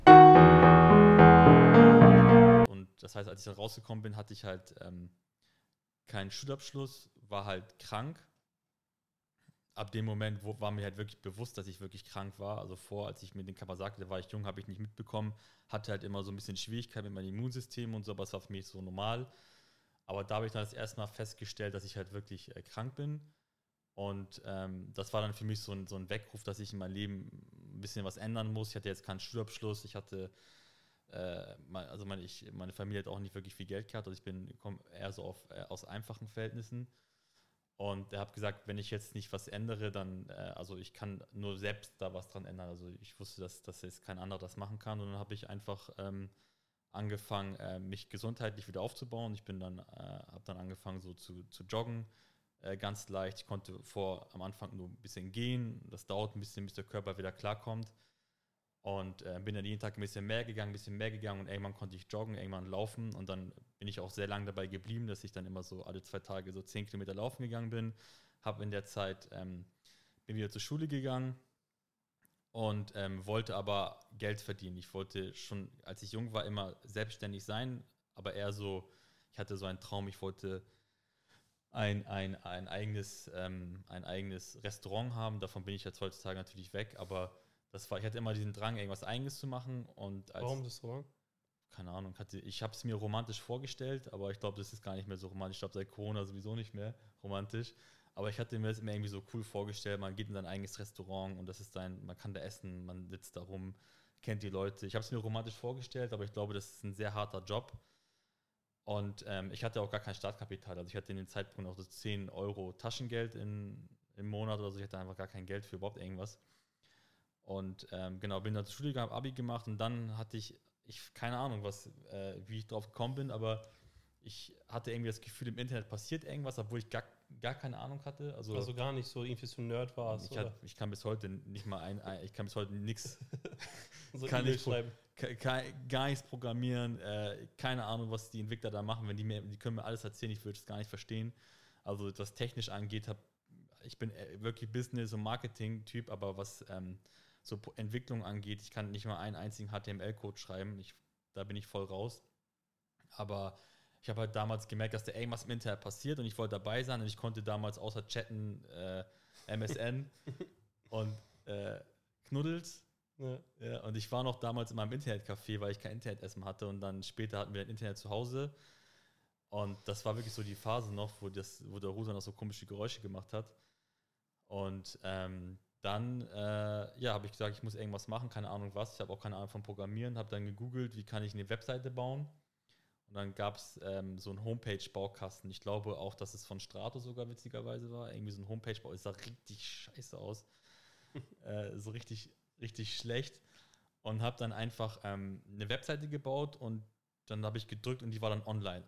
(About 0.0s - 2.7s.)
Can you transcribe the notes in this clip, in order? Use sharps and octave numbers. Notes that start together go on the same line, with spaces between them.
D#3 F#4 F#5
E2
E2
G#3
E2
E1
A#3
B1
A#3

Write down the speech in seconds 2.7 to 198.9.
Und das heißt, als ich dann rausgekommen bin, hatte ich halt ähm, keinen Schulabschluss, war halt krank. Ab dem Moment wo, war mir halt wirklich bewusst, dass ich wirklich krank war. Also vor, als ich mir den Kappa sagte, da war ich jung, habe ich nicht mitbekommen, hatte halt immer so ein bisschen Schwierigkeit mit meinem Immunsystem und so, aber es war für mich so normal. Aber da habe ich dann das erste Mal festgestellt, dass ich halt wirklich äh, krank bin. Und ähm, das war dann für mich so ein, so ein Weckruf, dass ich in meinem Leben ein bisschen was ändern muss. Ich hatte jetzt keinen Schulabschluss, ich hatte äh, also meine, ich, meine Familie hat auch nicht wirklich viel Geld gehabt, also ich bin komme eher so auf, äh, aus einfachen Verhältnissen. Und er hat gesagt, wenn ich jetzt nicht was ändere, dann, äh, also ich kann nur selbst da was dran ändern. Also ich wusste, dass, dass jetzt kein anderer das machen kann. Und dann habe ich einfach ähm, angefangen, äh, mich gesundheitlich wieder aufzubauen. Ich bin dann, äh, habe dann angefangen so zu, zu joggen, ganz leicht. Ich konnte vor am Anfang nur ein bisschen gehen. Das dauert ein bisschen, bis der Körper wieder klarkommt. Und äh, bin dann jeden Tag ein bisschen mehr gegangen, ein bisschen mehr gegangen und irgendwann konnte ich joggen, irgendwann laufen und dann bin ich auch sehr lange dabei geblieben, dass ich dann immer so alle zwei Tage so zehn Kilometer laufen gegangen bin. Habe in der Zeit, ähm, bin wieder zur Schule gegangen und ähm, wollte aber Geld verdienen. Ich wollte schon, als ich jung war, immer selbstständig sein, aber eher so, ich hatte so einen Traum, ich wollte ein, ein, ein, eigenes, ähm, ein eigenes Restaurant haben. Davon bin ich jetzt heutzutage natürlich weg, aber das war, ich hatte immer diesen Drang, irgendwas Eigenes zu machen. Und als, Warum das Restaurant? Keine Ahnung, hatte, ich habe es mir romantisch vorgestellt, aber ich glaube, das ist gar nicht mehr so romantisch. Ich glaube, seit Corona sowieso nicht mehr romantisch. Aber ich hatte mir das immer irgendwie so cool vorgestellt, man geht in sein eigenes Restaurant und das ist sein, man kann da essen, man sitzt da rum, kennt die Leute. Ich habe es mir romantisch vorgestellt, aber ich glaube, das ist ein sehr harter Job. Und ähm, ich hatte auch gar kein Startkapital. Also ich hatte in dem Zeitpunkt auch so 10 Euro Taschengeld in, im Monat oder so. Ich hatte einfach gar kein Geld für überhaupt irgendwas. Und ähm, genau, bin dann zur Schule gegangen, Abi gemacht und dann hatte ich, ich keine Ahnung, was, äh, wie ich drauf gekommen bin, aber ich hatte irgendwie das Gefühl, im Internet passiert irgendwas, obwohl ich gar, gar keine Ahnung hatte. Also, also gar nicht so irgendwie so ein Nerd warst. Ich, hat, ich kann bis heute nicht mal ein, ein ich kann bis heute nichts so kann, ich, gar nichts programmieren, äh, keine Ahnung, was die Entwickler da machen, wenn die mir, die können mir alles erzählen, ich würde es gar nicht verstehen. Also was technisch angeht, hab, ich bin äh, wirklich Business- und Marketing-Typ, aber was ähm, so Entwicklung angeht, ich kann nicht mal einen einzigen HTML-Code schreiben. Ich, da bin ich voll raus. Aber ich habe halt damals gemerkt, dass da irgendwas im Internet passiert und ich wollte dabei sein und ich konnte damals außer chatten äh, MSN und äh, Knuddels. Ja. ja. und ich war noch damals in meinem Internetcafé, weil ich kein Internetessen hatte und dann später hatten wir ein Internet zu Hause. Und das war wirklich so die Phase noch, wo, das, wo der Router noch so komische Geräusche gemacht hat. Und ähm, dann äh, ja, habe ich gesagt, ich muss irgendwas machen, keine Ahnung was. Ich habe auch keine Ahnung von Programmieren, habe dann gegoogelt, wie kann ich eine Webseite bauen. Und dann gab es ähm, so einen Homepage-Baukasten. Ich glaube auch, dass es von Strato sogar witzigerweise war. Irgendwie so ein Homepage-Bau. Es sah richtig scheiße aus. äh, so richtig, richtig schlecht. Und habe dann einfach ähm, eine Webseite gebaut und dann habe ich gedrückt und die war dann online.